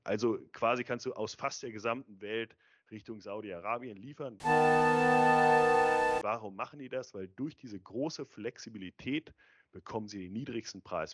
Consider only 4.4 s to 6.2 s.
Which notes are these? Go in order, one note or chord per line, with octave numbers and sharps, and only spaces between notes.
D#3 B3 A5